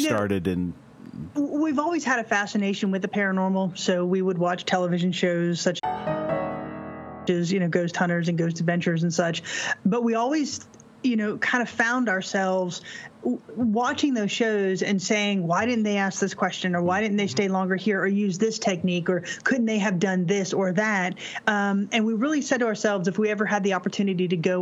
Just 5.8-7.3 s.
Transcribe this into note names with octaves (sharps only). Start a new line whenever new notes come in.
E1 F#5 A5
D#3 D#5
D#3 C#5 E5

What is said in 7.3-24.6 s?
as you know Ghost Hunters and Ghost Adventures and such. But we always, you know, kind of found ourselves w- watching those shows and saying, why didn't they ask this question, or why didn't they stay longer here, or use this technique, or couldn't they have done this or that? Um, and we really said to ourselves, if we ever had the opportunity to go